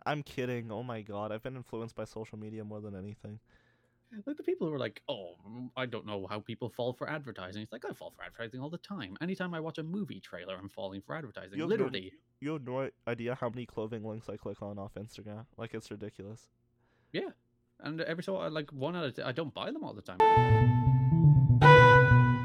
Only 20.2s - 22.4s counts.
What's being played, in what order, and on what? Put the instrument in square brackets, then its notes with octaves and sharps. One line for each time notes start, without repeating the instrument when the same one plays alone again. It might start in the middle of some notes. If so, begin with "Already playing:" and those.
Already playing: [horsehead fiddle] A4
[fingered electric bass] B2
A2
B2
C3
E3
D3
C3
B2
[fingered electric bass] D3 [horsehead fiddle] B4
[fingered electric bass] B2
C3
B2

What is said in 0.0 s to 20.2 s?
I'm kidding. Oh my god, I've been influenced by social media more than anything. Like the people who are like, oh, mm, I don't know how people fall for advertising. It's like I fall for advertising all the time. Anytime I watch a movie trailer, I'm falling for advertising. You Literally. No, you have no idea how many clothing links I click on off Instagram. Like it's ridiculous. Yeah. And every so like one out of t- I don't buy them all the time,